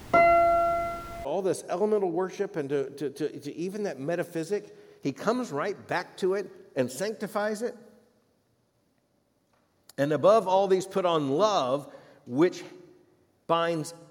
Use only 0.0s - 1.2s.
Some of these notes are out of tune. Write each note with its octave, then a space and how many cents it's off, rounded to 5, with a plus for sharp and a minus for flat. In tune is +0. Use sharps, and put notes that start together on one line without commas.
F5 -40